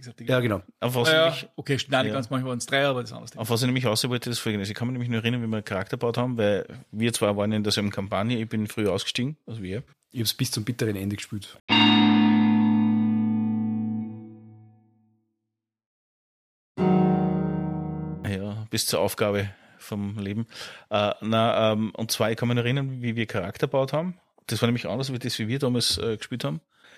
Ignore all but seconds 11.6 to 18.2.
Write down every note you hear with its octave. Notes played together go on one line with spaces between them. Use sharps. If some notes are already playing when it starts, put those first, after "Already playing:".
A2 B3 D4 A#5
E2 D#3 F#3 G#3 D#4 F#5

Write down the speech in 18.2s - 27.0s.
Ja, bis zur Aufgabe vom Leben. Äh, na, ähm, und zwar, ich kann mich erinnern, wie wir Charakter gebaut haben. Das war nämlich anders wie das, wie wir damals äh, gespielt haben.